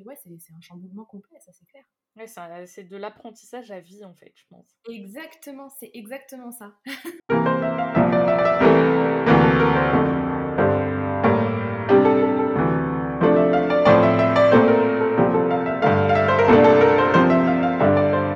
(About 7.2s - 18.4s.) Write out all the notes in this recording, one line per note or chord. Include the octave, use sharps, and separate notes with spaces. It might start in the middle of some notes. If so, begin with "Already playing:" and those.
C3 E3 A#3 A#4
C5
E5
F5
C2 A#2 F3 E5
D5
E5
D5
E5
C2 C3 E3 A3 A#4
D2 C3 E3 A#3
A4
A#4
C5
F2 D3 A3
G2 D3 G3 C4
A2 G3 A#3
C3 G3 D4 G4
A4
A4
A4
D2 C3 E3
C3 F3 A3 D4 C5
E5
F5
D5
A2 F3 C4 D5
E5
E5
D5
A#2 A3 C4 C5
A#4
A4
C2 A#2 F3 C4 G4
A4
F5
E5
G2 D3 A3 F5
F5
E5
C5
A#4
C2 A#2 A3 D4 A4
A4
A#4
C5
C3 F3 C4 C5
E5
F5
F5
G2 D3 G3 D4 E5
D5
C5